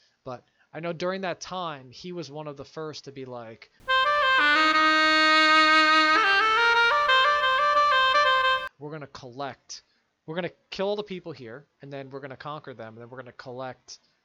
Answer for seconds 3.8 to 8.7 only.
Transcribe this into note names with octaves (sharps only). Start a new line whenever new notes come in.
C5
D5
C5
D4
D#4
D#4
A4
G4
A4
A#4
A#4
D5
C5
D5
C5
D5
D5
C5
D5
C5
C5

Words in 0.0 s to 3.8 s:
But I know during that time he was one of the first to be like,